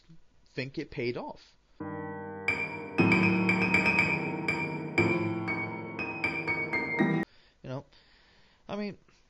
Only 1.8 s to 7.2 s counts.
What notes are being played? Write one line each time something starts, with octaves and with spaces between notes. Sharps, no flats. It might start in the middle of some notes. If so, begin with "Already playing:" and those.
Already playing: G2 D#3
D7
A2 F#3 D#7
D7
D#7
D7
D#7
D7
D#7
D7
D7
A2 F3 D7
C#7
D#7
D7
C#7
C7
E3 G3 A#6